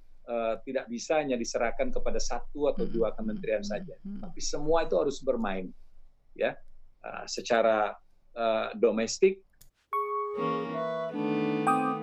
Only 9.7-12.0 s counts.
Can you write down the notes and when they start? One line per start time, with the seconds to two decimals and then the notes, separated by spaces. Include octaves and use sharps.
9.93 G#4 C#6
10.35 E3 A#3 C#4
10.73 B4 E5
11.13 D#3 A3 B3 D4
11.67 C4 G5 D6 D#6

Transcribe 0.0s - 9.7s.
Uh, tidak bisa hanya diserahkan kepada satu atau dua kementerian saja, tapi semua itu harus bermain, ya, uh, secara uh, domestik.